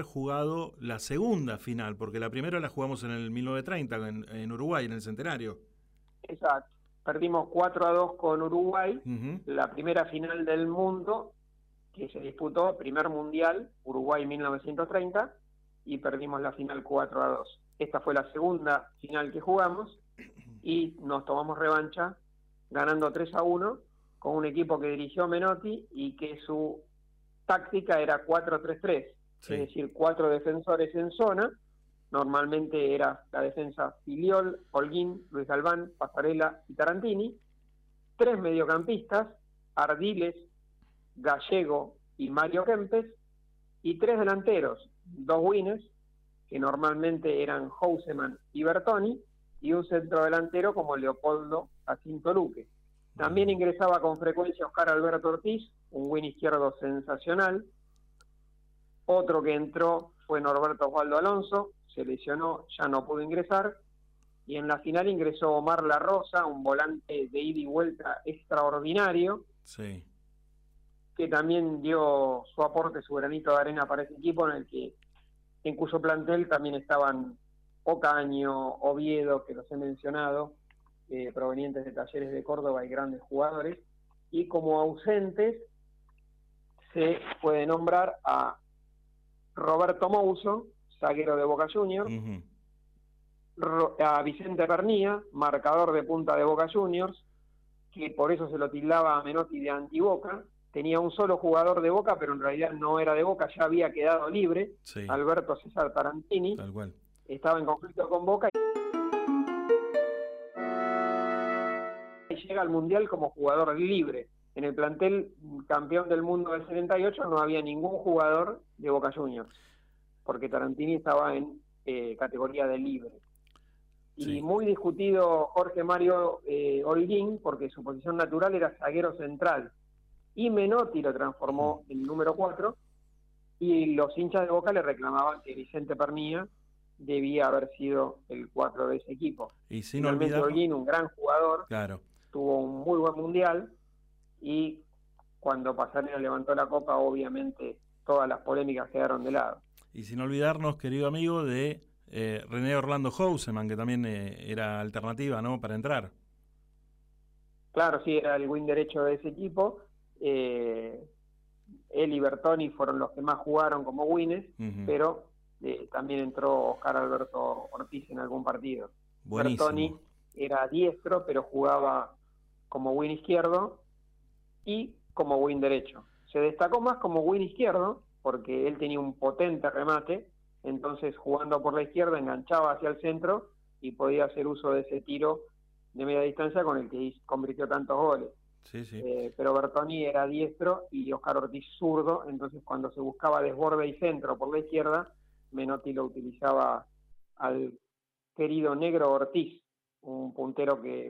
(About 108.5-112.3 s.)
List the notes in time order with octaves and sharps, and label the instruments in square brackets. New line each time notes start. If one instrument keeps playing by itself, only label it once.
[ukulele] A4
G#4
E4
G#4
C#4
F4
A#4
D5
[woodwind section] F#3 A3 B3 F4 F#4 E5